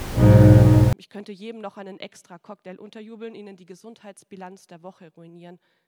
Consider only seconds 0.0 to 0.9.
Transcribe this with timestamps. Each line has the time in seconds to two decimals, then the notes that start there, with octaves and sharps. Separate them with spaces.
0.14 B1 G#2